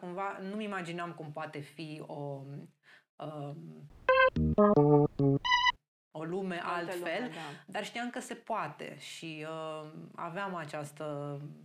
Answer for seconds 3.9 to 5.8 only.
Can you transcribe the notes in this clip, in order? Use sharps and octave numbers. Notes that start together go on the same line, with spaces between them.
C5
D#2
G#3
D3
C#3
B5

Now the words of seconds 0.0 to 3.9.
Cumva nu-mi imaginam cum poate fi o... Uh,